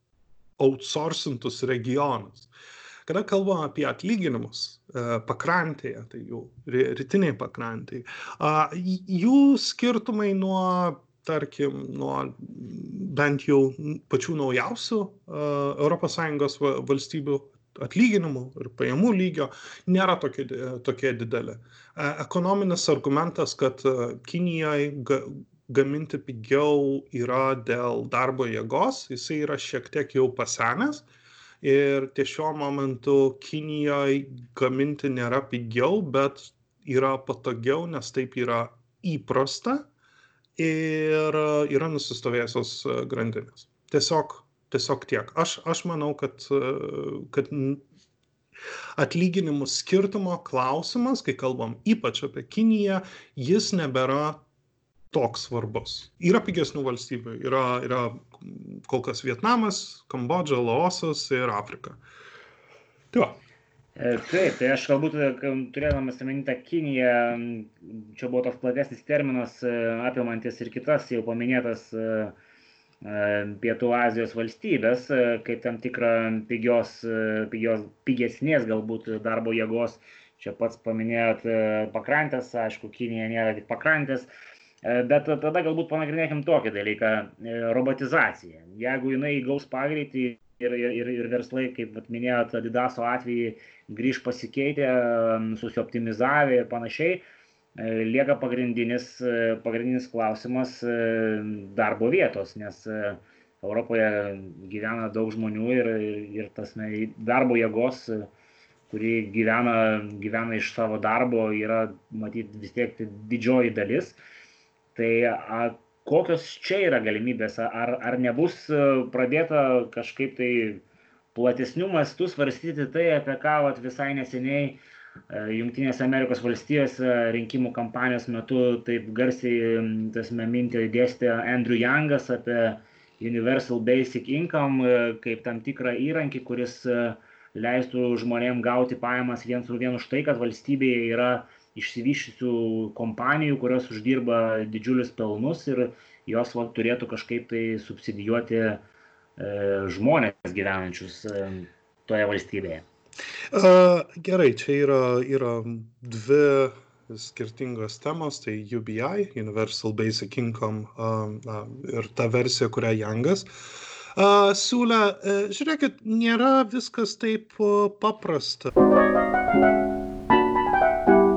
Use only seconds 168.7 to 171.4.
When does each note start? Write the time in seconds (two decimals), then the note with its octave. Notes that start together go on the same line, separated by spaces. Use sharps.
168.76 G#3 C4 D#4 F#4 C5 D5
168.91 D5
168.96 C#5 D#5
169.15 D#5 F5
169.34 F#5
169.48 F5
169.54 G#3 C#4 F#4
169.62 E5 F#5
170.30 A#3 D4 F#4 A5 B5
170.56 A5 B5
170.67 G#5
170.73 G5
170.81 E5 F#5
171.07 G3 B3 E4 G4 F#5 G#5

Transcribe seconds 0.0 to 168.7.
outsourcintus regionus, kada kalbama apie atlyginimus pakrantėje, tai jau rytiniai pakrantėje, jų skirtumai nuo tarkim, nuo bent jau pačių naujausių ES valstybių atlyginimų ir pajamų lygio nėra tokie, tokie dideli. E, ekonominis argumentas, kad e, Kinijoje ga, gaminti pigiau yra dėl darbo jėgos, jisai yra šiek tiek jau pasenęs. Ir ties šiuo momentu Kinijoje gaminti nėra pigiau, bet yra patogiau, nes taip yra įprasta ir yra nusistovėjusios grandinės. Tiesiog tiesiog tiek. Aš, aš manau, kad, kad atlyginimų skirtumo klausimas, kai kalbam ypač apie Kiniją, jis nebėra toks svarbus. Yra pigesnių valstybių, yra, yra kol kas Vietnamas, Kambodža, Laosas ir Afrika. Tai va. E, taip, tai aš galbūt e, turėdamas omeny tą Kiniją, čia buvo toks platesnis terminas, e, apimantis ir kitas jau paminėtas uh, Pietų Azijos valstybės, kaip tam tikrą pigios, pigios, pigesnės galbūt darbo jėgos. Čia pats paminėjot pakrantės, aišku, Kinija nėra tik pakrantės, bet tada galbūt panagrinėkim tokį dalyką- robotizacija. Jeigu jinai gaus pagreitį ir, ir, ir verslai, kaip minėjot, Adidaso atveju grįž pasikeitę, susioptimizavę ir panašiai, E, lieka pagrindinis, e, pagrindinis klausimas e, darbo vietos, nes Europoje gyvena daug žmonių ir, ir, ir tas ne, darbo jėgos, kuri gyvena, gyvena iš savo darbo, yra matyti vis tiek didžioji dalis. Tai a, kokios čia yra galimybės, ar, ar nebus pradėta kažkaip tai platesnių mastų svarstyti tai, apie ką vat, visai neseniai uh, E, Junktinėse Amerikos valstijose rinkimų kampanijos metu taip garsiai tasme mintį dėstė Andrew Youngas apie Universal Basic Income e, kaip tam tikrą įrankį, kuris e, leistų žmonėm gauti pajamas vien su vien už tai, kad valstybėje yra išsivyščiusių kompanijų, kurios uždirba didžiulius pelnus ir jos va, turėtų kažkaip tai subsidijuoti e, žmonės gyvenančius e, toje valstybėje. Uh, gerai, čia yra, yra dvi skirtingos temos, tai UBI, Universal Basic Income uh, uh, ir ta versija, kurią Jangas uh, siūlė. Uh, žiūrėkit, nėra viskas taip uh, paprasta.